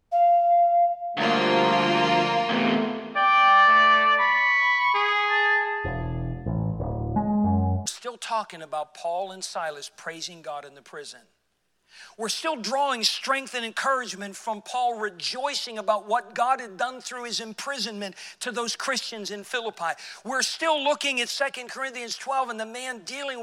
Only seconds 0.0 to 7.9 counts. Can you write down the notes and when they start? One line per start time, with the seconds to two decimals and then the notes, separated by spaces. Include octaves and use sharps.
0.11 F5
1.17 D2 F3 G3 A#3 F4
2.49 E2 C3 A3 B3
3.16 D5 G5
3.68 A3
4.19 B5 C#6
4.94 G#4
5.30 A5
5.85 E1
6.46 A1
6.80 D1
7.16 G#3
7.44 F#2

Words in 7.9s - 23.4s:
still talking about Paul and Silas praising God in the prison. We're still drawing strength and encouragement from Paul rejoicing about what God had done through his imprisonment to those Christians in Philippi. We're still looking at Second Corinthians 12 and the man dealing